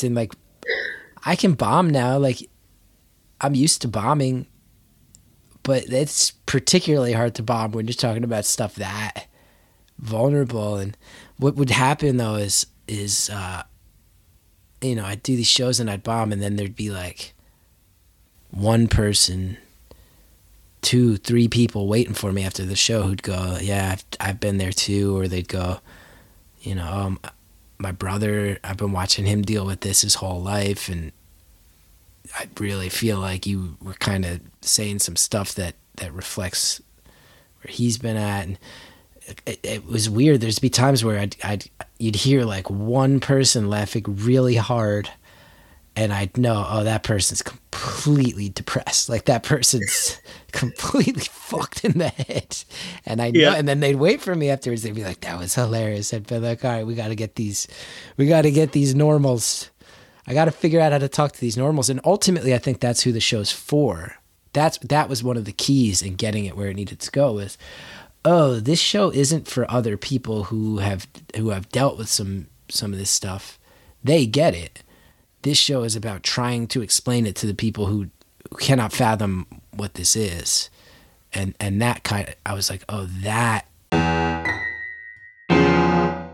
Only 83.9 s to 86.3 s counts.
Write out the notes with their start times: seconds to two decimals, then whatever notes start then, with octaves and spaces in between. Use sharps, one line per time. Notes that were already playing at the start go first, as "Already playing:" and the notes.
83.92 E2
84.45 A#6 B6
85.50 E2 C#3 F3